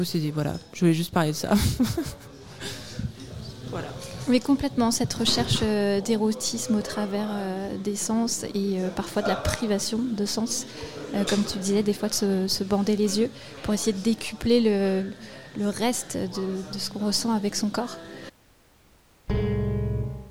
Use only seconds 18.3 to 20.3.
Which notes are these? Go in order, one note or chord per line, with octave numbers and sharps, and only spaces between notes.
C2 A2 G3 G#3